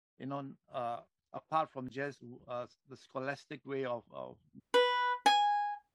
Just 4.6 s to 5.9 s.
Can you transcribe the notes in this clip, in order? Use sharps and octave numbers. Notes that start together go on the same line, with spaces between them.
B4
G#5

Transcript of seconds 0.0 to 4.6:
You know, uh, apart from just uh, the scholastic way of, of,